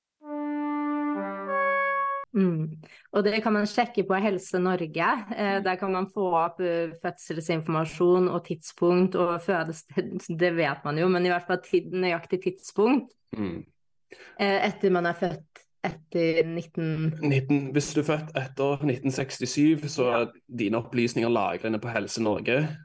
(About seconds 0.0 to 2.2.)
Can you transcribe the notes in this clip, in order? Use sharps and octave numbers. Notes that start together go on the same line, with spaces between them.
D4
G3
C#5